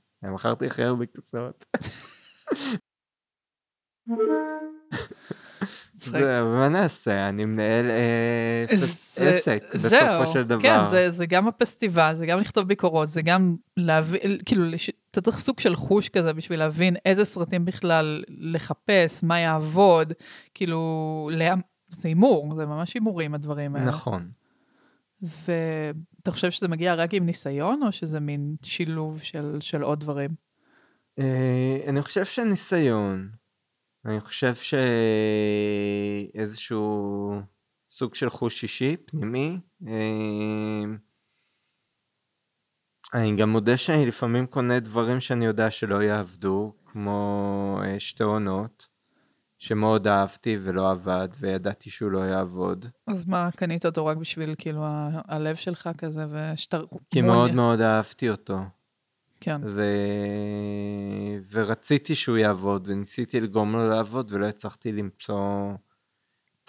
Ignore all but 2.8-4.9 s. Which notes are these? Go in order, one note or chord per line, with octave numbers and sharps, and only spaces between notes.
A#3
A4
D#4